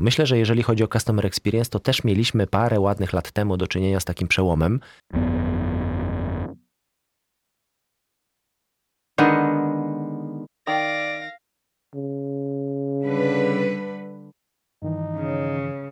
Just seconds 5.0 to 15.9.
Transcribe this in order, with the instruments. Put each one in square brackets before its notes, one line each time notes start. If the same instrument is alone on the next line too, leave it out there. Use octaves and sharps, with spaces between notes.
[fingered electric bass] G1 F2 B3
[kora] D3 D#3 G#3 B3
[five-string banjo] D#3 [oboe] D5 [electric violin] F5 A#6
[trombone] C#3
[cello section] D3 G3 B4
[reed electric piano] G2 D#3 E3 [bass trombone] D#4
[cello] C#3 [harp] C#4